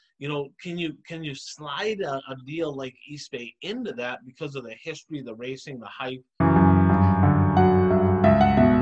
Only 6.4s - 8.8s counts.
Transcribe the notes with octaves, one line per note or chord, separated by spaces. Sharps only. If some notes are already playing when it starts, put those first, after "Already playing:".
Already playing: F#2 C#3 E3
F#2
G2
D3
F#3 F#5
G2 E5
C#2 E5
F#5
B2 E5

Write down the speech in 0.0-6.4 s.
You know, can you can you slide a, a, deal like East Bay into that because of the history, the racing, the hype,